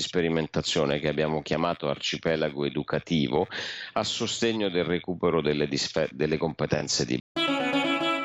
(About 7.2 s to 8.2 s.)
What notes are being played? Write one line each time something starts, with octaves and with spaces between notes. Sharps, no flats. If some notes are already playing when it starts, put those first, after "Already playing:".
E4
C#4
B3
C#4
E4
E4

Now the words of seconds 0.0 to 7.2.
sperimentazione che abbiamo chiamato arcipelago educativo a sostegno del recupero delle, disfe- delle competenze di